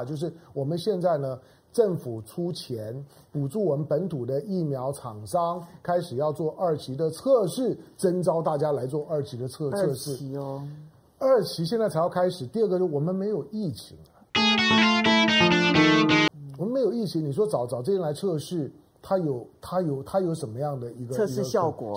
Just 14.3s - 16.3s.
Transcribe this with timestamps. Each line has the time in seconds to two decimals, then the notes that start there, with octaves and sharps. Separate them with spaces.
14.36 A3 G#4
14.59 F#4
14.71 A3
14.78 E4
14.82 F4
15.06 A3 E4
15.29 D#4
15.40 F3
15.52 D4
15.75 D#3 A3
16.10 D#3 G#3